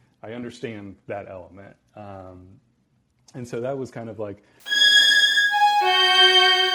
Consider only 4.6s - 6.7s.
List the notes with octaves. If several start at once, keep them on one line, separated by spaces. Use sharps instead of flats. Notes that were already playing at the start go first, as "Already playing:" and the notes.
G#6 A6
G#5
F#4 G6